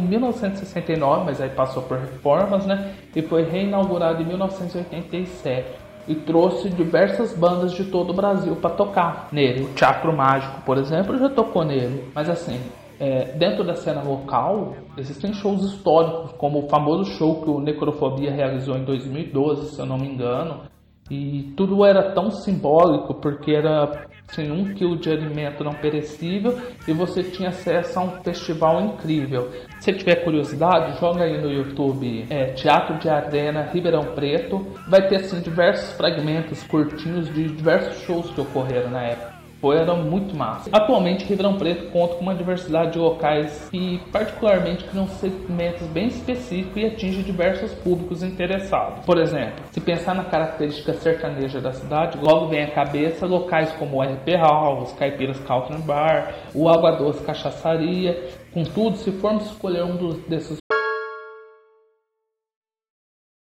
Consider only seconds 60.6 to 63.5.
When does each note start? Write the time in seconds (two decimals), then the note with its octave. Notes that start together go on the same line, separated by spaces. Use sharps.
60.70 A4 D#5 C#6 F6 G#6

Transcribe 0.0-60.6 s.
1969, mas aí passou por reformas, né? E foi reinaugurado em 1987 e trouxe diversas bandas de todo o Brasil para tocar nele. O Teatro Mágico, por exemplo, já tocou nele. Mas assim, é, dentro da cena local, existem shows históricos, como o famoso show que o Necrofobia realizou em 2012, se eu não me engano, e tudo era tão simbólico porque era sem um quilo de alimento não perecível e você tinha acesso a um festival incrível. Se tiver curiosidade, joga aí no YouTube é, Teatro de Arena Ribeirão Preto. Vai ter assim diversos fragmentos curtinhos de diversos shows que ocorreram na época era muito massa. Atualmente, Ribeirão Preto conta com uma diversidade de locais que, particularmente, criam segmentos bem específicos e atinge diversos públicos interessados. Por exemplo, se pensar na característica sertaneja da cidade, logo vem à cabeça locais como o RP House, Caipiras Country Bar, o Água Doce Cachaçaria, Contudo, se formos escolher um dos, desses